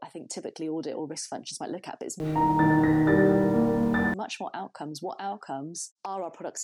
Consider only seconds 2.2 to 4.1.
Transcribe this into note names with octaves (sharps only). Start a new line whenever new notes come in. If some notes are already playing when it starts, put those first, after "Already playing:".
Already playing: D#3
A#5
D#3 A6
A#6
G3 A6
A#3
A6